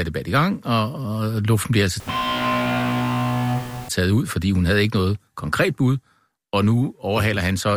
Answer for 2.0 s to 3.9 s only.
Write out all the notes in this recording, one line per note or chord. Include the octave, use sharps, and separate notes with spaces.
B2 C6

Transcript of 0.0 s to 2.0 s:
debat i gang, og, og luften bliver altså